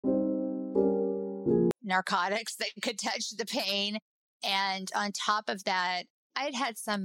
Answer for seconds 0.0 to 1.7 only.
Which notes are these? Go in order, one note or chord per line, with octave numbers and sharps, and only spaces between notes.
G3 C4 D#4 G4 C5
G3 C#4 G4 A#4
F3 A#3 F4 G#4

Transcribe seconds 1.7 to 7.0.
narcotics that could touch the pain. And on top of that, I'd had some